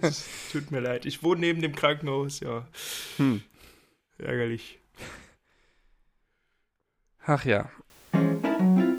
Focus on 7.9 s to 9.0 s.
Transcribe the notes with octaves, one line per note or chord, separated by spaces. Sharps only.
E3 F3 G#3 C#4
C#4 D#4 E4 A#4 E5 A5
F#3
C4 E4 F4